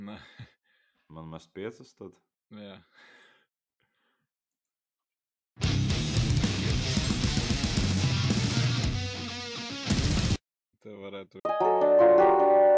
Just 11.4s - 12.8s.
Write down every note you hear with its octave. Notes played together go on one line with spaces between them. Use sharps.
D#5 G#5
F#3 A4
D4
F#3 F4 C6
F#4 G4 A#4
D4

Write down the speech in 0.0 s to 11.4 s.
nē. Man mest piecas tad? Jā. Te varētu